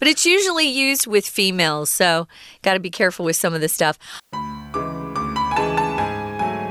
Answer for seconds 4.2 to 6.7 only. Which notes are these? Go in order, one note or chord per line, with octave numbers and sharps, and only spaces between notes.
D2 B5
C#3 E3 G#3 D6
D2 D6
B5
G#5
C#3 E3 G#3 A5
A5
G#2 G#5
F#3 A3 G#5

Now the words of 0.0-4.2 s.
But it's usually used with females, so got to be careful with some of this stuff.